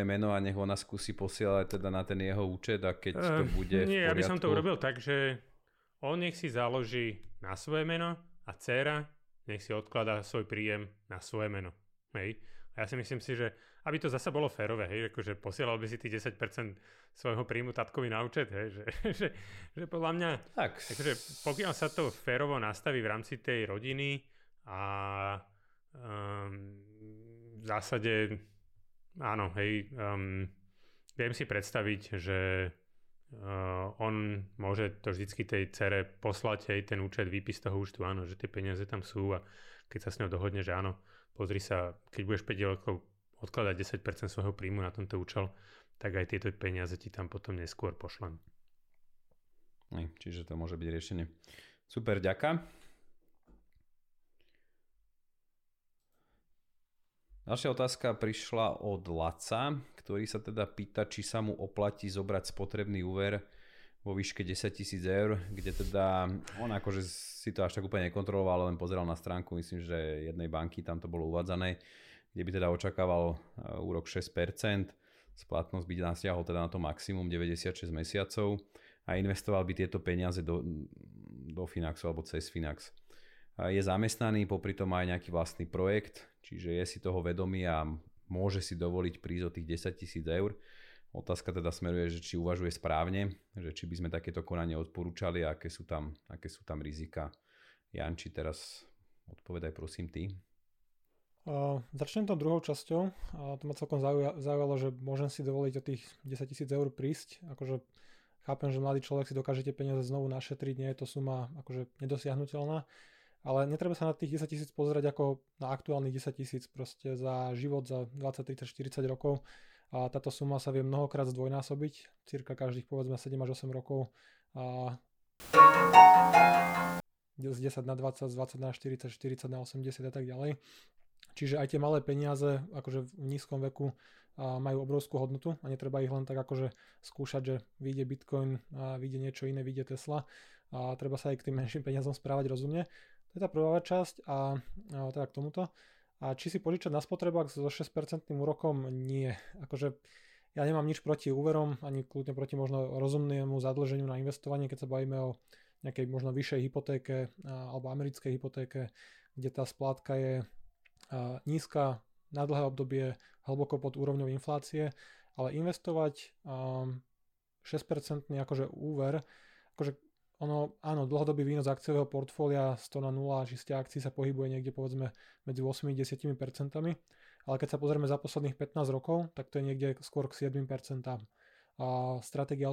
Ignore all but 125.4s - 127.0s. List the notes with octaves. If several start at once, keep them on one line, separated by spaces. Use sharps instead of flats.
D#3 A#4 C#5
F2
G#3 F#5 A#5
F2
F2 F5 G#5
F2
F2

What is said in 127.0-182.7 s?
z 10 na 20, z 20 na 40, 40 na 80 a tak ďalej. Čiže aj tie malé peniaze akože v nízkom veku majú obrovskú hodnotu. A netreba ich len tak akože skúšať, že vyjde Bitcoin vyjde niečo iné, vyjde Tesla. A treba sa aj k tým menším peniazom správať rozumne. To je tá prvá časť a, a teda k tomuto. A či si požičať na spotrebách so 6% úrokom? Nie. Akože ja nemám nič proti úverom, ani kľudne proti možno rozumnému zadlženiu na investovanie, keď sa bavíme o nejakej možno vyššej hypotéke alebo americkej hypotéke, kde tá splátka je nízka na dlhé obdobie, hlboko pod úrovňou inflácie, ale investovať 6% akože úver, akože ono, áno, dlhodobý výnos akciového portfólia 100 na 0 čiste akcií sa pohybuje niekde povedzme medzi 8 10 percentami, ale keď sa pozrieme za posledných 15 rokov, tak to je niekde skôr k 7 percentám. A stratégia